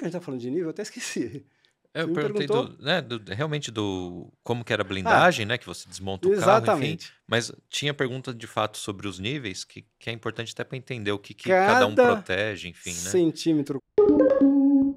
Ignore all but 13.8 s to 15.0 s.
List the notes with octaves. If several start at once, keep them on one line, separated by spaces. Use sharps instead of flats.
G#4
D4
C5
C#5
C#4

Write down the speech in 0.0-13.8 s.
a gente está falando de nível? Eu até esqueci. É, eu perguntei do, né, do, realmente do como que era a blindagem, ah, né, que você desmonta o exatamente. carro, enfim. Mas tinha pergunta de fato sobre os níveis, que, que é importante até para entender o que, que cada, cada, um protege, enfim, né? centímetro